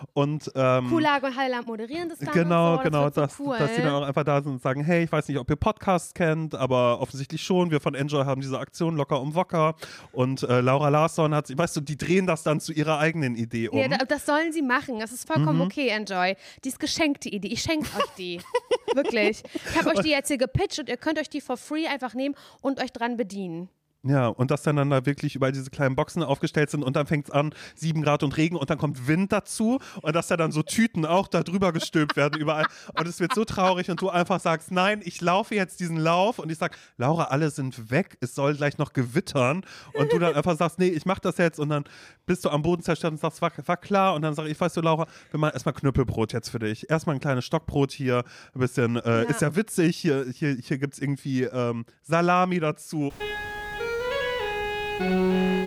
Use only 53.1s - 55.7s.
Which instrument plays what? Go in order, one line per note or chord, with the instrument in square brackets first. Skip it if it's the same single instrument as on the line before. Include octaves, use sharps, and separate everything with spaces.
[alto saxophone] G#4
A#4
B4
C#5
B4
G#4
[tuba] F#3 [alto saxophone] F#4
[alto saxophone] G#4